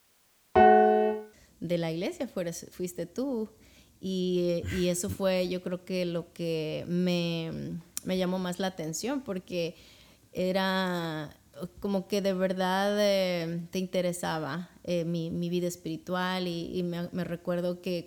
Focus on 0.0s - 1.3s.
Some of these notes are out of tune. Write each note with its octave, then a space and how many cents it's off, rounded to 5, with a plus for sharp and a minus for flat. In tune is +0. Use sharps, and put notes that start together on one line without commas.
A3 -45 F#4 +0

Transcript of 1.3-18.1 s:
de la iglesia fuiste tú. Y, eso fue yo creo que lo que me, llamó más la atención porque era como que de verdad eh, te interesaba eh, mi, vida espiritual y, me, recuerdo que